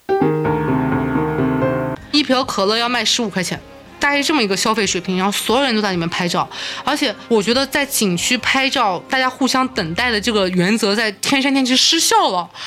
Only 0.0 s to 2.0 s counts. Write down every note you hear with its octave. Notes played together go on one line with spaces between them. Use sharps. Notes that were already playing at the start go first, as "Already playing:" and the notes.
G4
D#3 G#4
D2 A#4
C3
D2
D#3
C3
C3 C5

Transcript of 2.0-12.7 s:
一瓶可乐要卖十五块钱。大概这么一个消费水平，然后所有人都在里面拍照，而且我觉得在景区拍照，大家互相等待的这个原则在天山天池失效了，